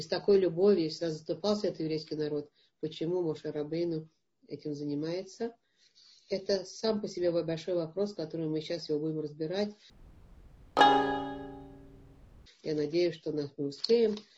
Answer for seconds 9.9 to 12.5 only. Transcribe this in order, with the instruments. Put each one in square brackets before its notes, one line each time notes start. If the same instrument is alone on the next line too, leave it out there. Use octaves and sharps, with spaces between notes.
[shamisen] C#3 G3 G#4